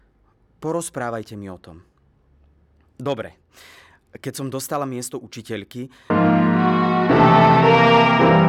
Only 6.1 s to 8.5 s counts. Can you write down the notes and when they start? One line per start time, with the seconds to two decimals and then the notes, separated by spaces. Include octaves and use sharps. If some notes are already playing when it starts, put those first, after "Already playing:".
Already playing: G#2 F3 A#3 F4
6.54 F#4
7.09 F2 C3 E3 A3 A4
7.64 A#3 A#4
8.19 E3 G3 C4